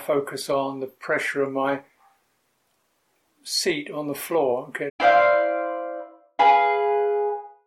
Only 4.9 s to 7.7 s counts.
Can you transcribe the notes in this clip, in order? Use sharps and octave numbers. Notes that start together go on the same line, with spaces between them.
E4 C5 D5 F5
G#4 B4 F5